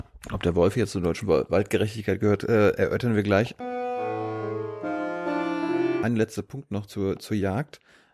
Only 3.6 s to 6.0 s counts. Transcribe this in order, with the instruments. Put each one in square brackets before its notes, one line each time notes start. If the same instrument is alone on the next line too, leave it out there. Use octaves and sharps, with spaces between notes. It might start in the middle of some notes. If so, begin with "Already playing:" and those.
Already playing: [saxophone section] B3
A2
G#3
[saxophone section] F3 [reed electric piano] D#4
[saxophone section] D4 [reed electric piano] E4
[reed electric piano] E4
[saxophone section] C3 [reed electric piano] F4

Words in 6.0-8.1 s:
Ein letzter Punkt noch zur, zur Jagd.